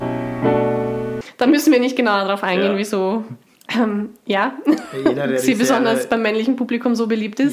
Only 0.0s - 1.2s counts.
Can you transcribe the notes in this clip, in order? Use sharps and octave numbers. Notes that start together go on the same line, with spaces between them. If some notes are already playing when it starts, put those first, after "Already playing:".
Already playing: B2 F#3 C#4 E4 G4
B2 A3 D4 F#4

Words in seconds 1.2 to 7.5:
Da müssen wir nicht genauer drauf eingehen, Ja. wieso ähm, ja, Jeder, der sie die besonders Serie- beim männlichen Publikum so beliebt ist.